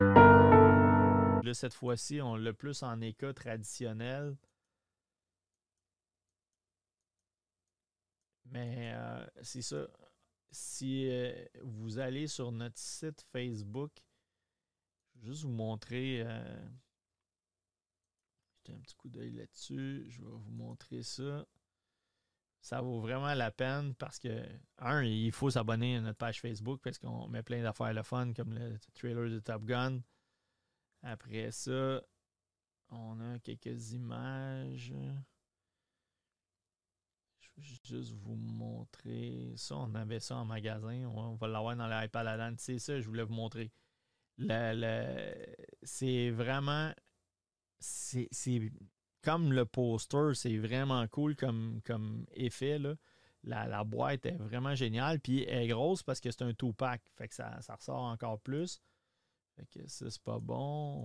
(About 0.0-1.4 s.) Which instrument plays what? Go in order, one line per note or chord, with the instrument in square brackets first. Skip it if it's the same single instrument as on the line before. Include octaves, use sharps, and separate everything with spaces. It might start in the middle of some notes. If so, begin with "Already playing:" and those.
Already playing: [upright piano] G2 B4
G1 A#4
G1 A4